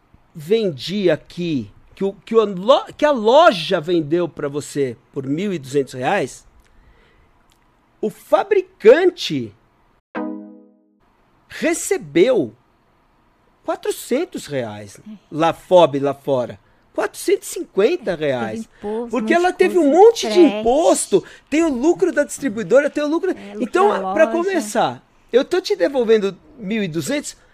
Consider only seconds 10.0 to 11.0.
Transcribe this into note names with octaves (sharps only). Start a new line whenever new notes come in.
G#3 B3 D#4 B4